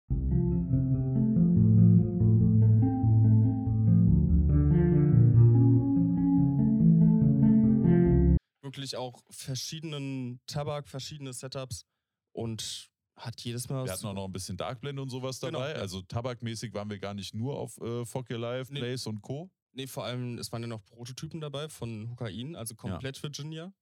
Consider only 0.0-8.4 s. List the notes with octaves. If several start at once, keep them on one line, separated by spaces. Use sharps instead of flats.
C2
F3
C3
C3
C3
A3
F3
A2
F3
F3
A2
A2
A3
C4
A2
A3
C4
A2
F3
D2
D2
D3
F3
D3
A#2
A#2
C#4
C#4
F3
C#4
C#3
A3
E3
A3
C#3
A3
C3
F3
C#2